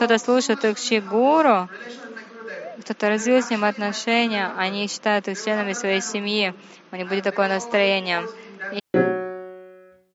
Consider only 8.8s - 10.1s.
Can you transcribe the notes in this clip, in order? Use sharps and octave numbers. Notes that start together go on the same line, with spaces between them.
F#3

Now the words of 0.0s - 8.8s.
кто-то слушает их ши гуру, кто-то развил с ним отношения, они считают их членами своей семьи, у них будет такое настроение. И